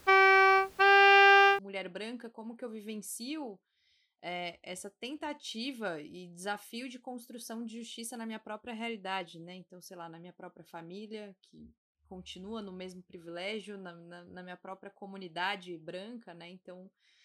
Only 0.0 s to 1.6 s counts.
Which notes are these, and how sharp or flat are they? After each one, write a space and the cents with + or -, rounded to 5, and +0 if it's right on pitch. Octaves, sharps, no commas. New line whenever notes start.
G4 -30
G4 +20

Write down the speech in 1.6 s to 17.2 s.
mulher branca, como que eu vivencio é, essa tentativa e desafio de construção de justiça na minha própria realidade, né? Então, sei lá, na minha própria família, que continua no mesmo privilégio na, na, na minha própria comunidade branca, né? Então,